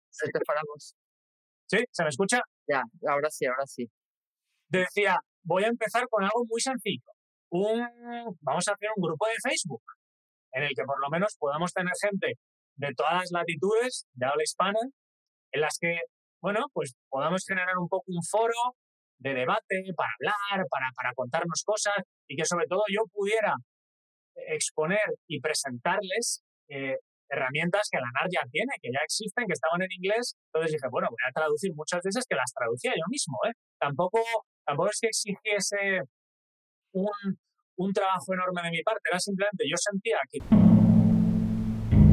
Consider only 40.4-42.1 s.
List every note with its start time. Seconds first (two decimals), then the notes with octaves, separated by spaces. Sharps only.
40.52 A2 F3 G#3 A3
41.91 F#1 C2 D#3 G#3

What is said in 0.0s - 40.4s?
Sí, te paramos. ¿Sí? ¿Se me escucha? Ya, ahora sí, ahora sí decía, voy a empezar con algo muy sencillo. Un, vamos a hacer un grupo de Facebook en el que por lo menos podamos tener gente de todas las latitudes de habla hispana, en las que, bueno, pues podamos generar un poco un foro de debate para hablar, para, para contarnos cosas y que sobre todo yo pudiera exponer y presentarles eh, herramientas que la NAR ya tiene, que ya existen, que estaban en inglés. Entonces dije, bueno, voy a traducir muchas veces que las traducía yo mismo. ¿eh? Tampoco tampoco es que exigiese un, un trabajo enorme de mi parte, era simplemente yo sentía que